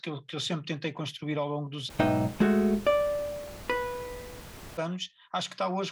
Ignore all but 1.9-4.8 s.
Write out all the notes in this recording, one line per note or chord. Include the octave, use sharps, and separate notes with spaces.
B1 G#2 D#4 B4 E5 G5
G#3 A3 F#4
D5
B4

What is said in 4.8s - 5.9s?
anos, acho que está hoje